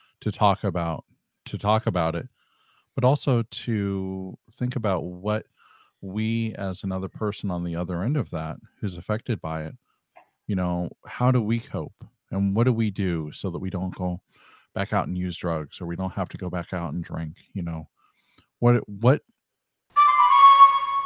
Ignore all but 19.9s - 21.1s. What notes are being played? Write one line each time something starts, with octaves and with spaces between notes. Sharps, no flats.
D6
C6
B5
C#6